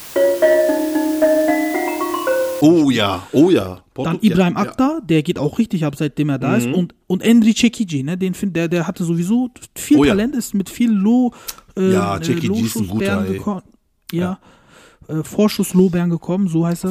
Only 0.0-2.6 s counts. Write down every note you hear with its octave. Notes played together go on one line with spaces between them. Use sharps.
F4 C#5
F4 D#5
D#4
D#4
D#4 D#5
D#4 F5
F4 F#5
A#5
F4 C#6
C6
C5 A#5